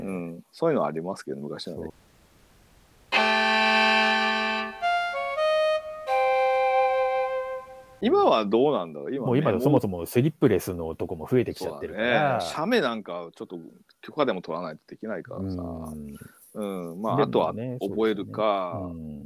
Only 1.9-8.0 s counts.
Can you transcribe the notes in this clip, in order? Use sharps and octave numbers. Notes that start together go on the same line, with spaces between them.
A3 G4
F5
C#5
D#5
C5 G5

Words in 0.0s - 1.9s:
うん、そういうのはありますけど昔はね。